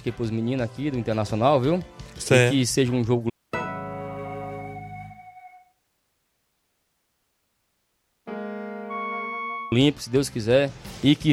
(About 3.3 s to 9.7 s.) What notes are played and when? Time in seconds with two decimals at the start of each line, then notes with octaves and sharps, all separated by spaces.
3.53 G#1 C#3 F#3 B4 E5 F#5
8.27 G#3 A#3
8.90 C#6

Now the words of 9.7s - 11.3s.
limpo, se Deus quiser. E que